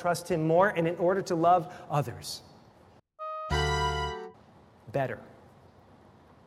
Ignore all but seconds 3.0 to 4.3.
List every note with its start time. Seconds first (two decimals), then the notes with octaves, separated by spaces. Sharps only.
3.19 D#5
3.51 D2 F#3 A3 G4 F5 B5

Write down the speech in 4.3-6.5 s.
better.